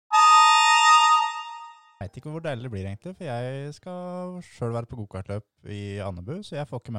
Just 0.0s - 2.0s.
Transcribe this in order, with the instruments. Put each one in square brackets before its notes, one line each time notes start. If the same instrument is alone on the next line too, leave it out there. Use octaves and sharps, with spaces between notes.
[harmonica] A5 A#5 D#6